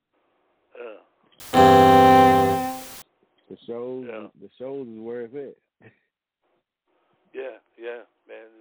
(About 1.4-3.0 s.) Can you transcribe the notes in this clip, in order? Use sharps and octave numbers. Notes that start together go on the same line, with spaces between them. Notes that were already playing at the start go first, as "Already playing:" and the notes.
E2 G2 C4